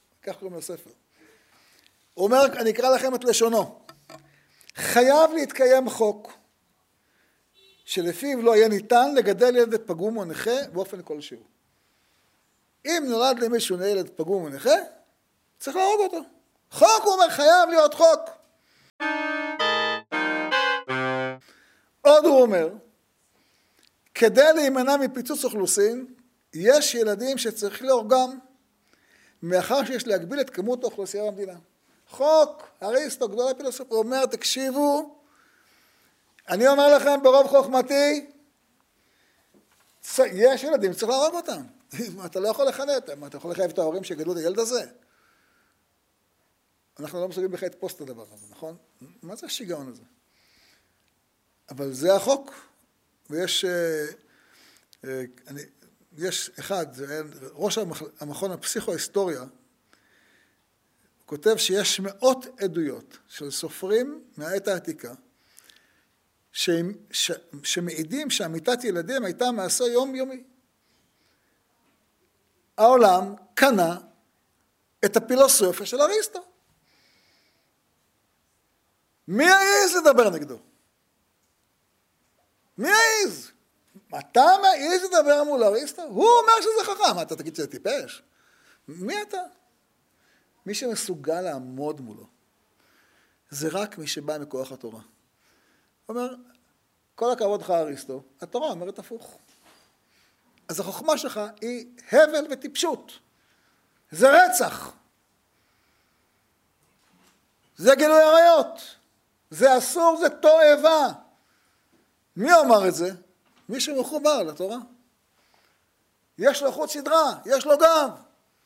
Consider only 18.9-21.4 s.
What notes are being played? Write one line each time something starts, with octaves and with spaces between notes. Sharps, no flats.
D4 D#4
A2 G#4 A#4 D#5 A5 B5
F3 G3 A#3 D#4
C#4 B4 C5
C3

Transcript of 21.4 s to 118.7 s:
עוד הוא אומר, כדי להימנע מפיצוץ אוכלוסין, יש ילדים שצריך להורגם, מאחר שיש להגביל את כמות האוכלוסייה במדינה. חוק, אריסטו, גדול הפילוסוף, הוא אומר, תקשיבו, אני אומר לכם ברוב חוכמתי, יש ילדים, צריך להרוג אותם. אתה לא יכול לחנך, אתה יכול לחייב את ההורים שגדלו את הילד הזה? אנחנו לא מסוגלים בכלל לתפוס את הדבר הזה, נכון? מה זה השיגעון הזה? אבל זה החוק, ויש אה, אה, אני, יש אחד, ראש המכון הפסיכו-היסטוריה, כותב שיש מאות עדויות של סופרים מהעת העתיקה, ש, ש, שמעידים שאמיתת ילדים הייתה מעשה יומיומי. העולם קנה את הפילוסופיה של אריסטו. מי יעז לדבר נגדו? מי יעז? אתה מעז לדבר מול אריסטו? הוא אומר שזה חכם. אתה תגיד שזה טיפש? מי אתה? מי שמסוגל לעמוד מולו זה רק מי שבא מכוח התורה. הוא אומר, כל הכבוד לך אריסטו, התורה אומרת הפוך. אז החוכמה שלך היא הבל וטיפשות. זה רצח. זה גילוי עריות. זה אסור, זה תועבה. מי אמר את זה? מי שמחובר לתורה. יש לו חוט סדרה, יש לו גב,